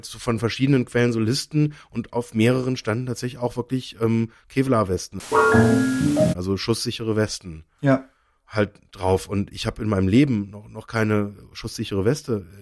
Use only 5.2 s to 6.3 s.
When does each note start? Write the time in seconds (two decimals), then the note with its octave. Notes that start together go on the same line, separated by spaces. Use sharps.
5.32 A4 A#5 B5 C#6 D#6 F6
5.52 A#2 A3 F5 G#6
5.68 C3
6.00 D3
6.17 F1 D#5